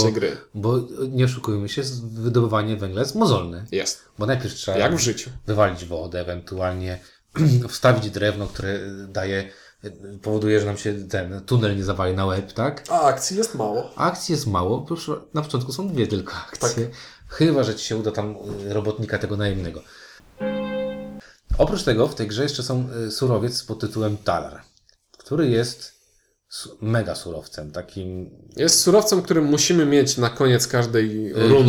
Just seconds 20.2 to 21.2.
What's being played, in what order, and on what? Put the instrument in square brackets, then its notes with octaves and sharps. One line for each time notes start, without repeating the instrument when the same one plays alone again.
[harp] D#3 G#3 C#4 [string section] C5